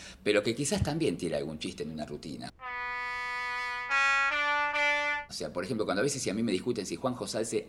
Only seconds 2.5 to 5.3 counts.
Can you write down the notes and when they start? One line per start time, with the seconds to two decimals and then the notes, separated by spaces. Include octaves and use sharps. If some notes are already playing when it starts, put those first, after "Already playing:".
2.62 B3
3.89 C#4
4.32 D4
4.73 D4